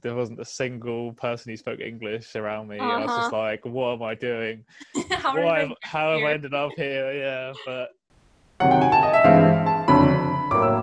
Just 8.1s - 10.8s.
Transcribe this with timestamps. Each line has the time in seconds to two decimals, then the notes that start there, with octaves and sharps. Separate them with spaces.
8.60 C3 D#3 F#3 F#5
8.71 G5
8.81 G#5
8.92 A5
9.03 D#5
9.13 E5
9.24 G2 E3 G#3 C4 F5
9.66 A5
9.88 F#1 F2 D3 F#3 B5
10.51 A2 F#3 A#3 D6
10.62 E6